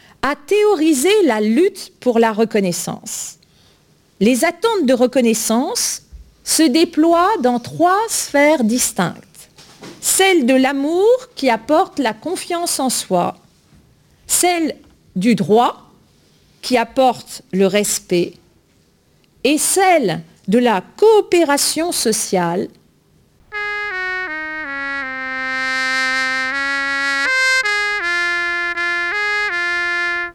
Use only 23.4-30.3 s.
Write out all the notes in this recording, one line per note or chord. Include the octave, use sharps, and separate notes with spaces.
G#4
F#4
D#4
C#4
C4
C#4
C5
G#4
F4
F4
G#4
F4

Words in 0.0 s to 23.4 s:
a théorisé la lutte pour la reconnaissance. Les attentes de reconnaissance se déploient dans trois sphères distinctes celle de l'amour qui apporte la confiance en soi, celle du droit qui apporte le respect et celle de la coopération sociale